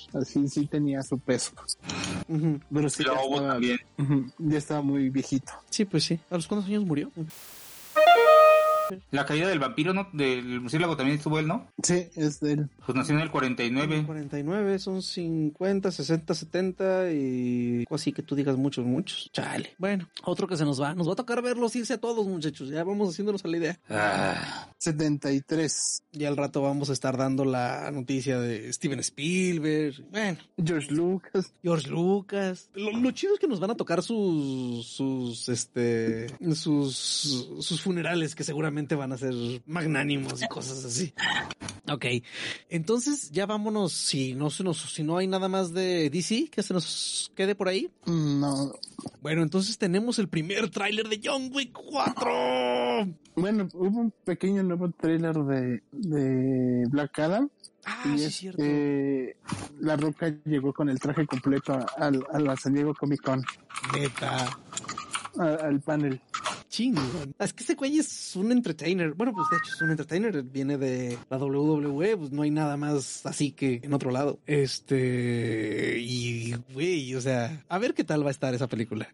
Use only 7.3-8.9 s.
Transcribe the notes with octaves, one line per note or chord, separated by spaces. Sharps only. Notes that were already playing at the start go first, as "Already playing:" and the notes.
D#5
F5
A#4
D#5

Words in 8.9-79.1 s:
La caída del vampiro, ¿no? Del murciélago también estuvo él, ¿no? Sí, es de él. Pues nació en el 49. 49, son 50, 60, 70 y así que tú digas muchos, muchos. Chale. Bueno, otro que se nos va. Nos va a tocar verlos irse a todos, muchachos. Ya vamos haciéndonos a la idea. Ah. 73. Y al rato vamos a estar dando la noticia de Steven Spielberg. Bueno. George Lucas. George Lucas. Lo, chido es que nos van a tocar sus, sus, este, sus, sus funerales que seguramente van a ser magnánimos y cosas así. Ok, entonces ya vámonos. Si no se nos, si no hay nada más de DC que se nos quede por ahí. No. Bueno, entonces tenemos el primer tráiler de John Wick 4. Bueno, hubo un pequeño nuevo trailer de, de Black Adam. Ah, y sí, es cierto. que La Roca llegó con el traje completo a, al- a la San Diego Comic Con, Neta. a- al panel. Chingón. Es que ese güey es un entertainer. Bueno, pues de hecho es un entertainer. Viene de la WWE. Pues no hay nada más así que en otro lado. Este y güey, o sea, a ver qué tal va a estar esa película.